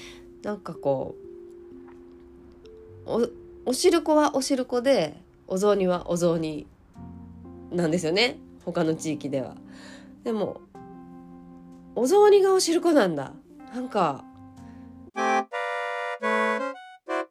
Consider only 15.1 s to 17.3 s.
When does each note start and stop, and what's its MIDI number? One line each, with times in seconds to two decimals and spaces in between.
15.17 15.39 57
15.17 15.39 60
15.17 15.39 67
15.17 15.39 79
15.17 15.39 80
15.17 15.39 86
15.53 16.14 71
15.53 16.14 74
15.53 16.14 77
15.53 16.14 82
16.22 16.57 57
16.22 16.57 71
16.22 16.57 73
16.59 16.71 61
16.59 16.71 72
16.74 16.95 78
17.08 17.21 64
17.08 17.21 66
17.08 17.21 72
17.08 17.21 74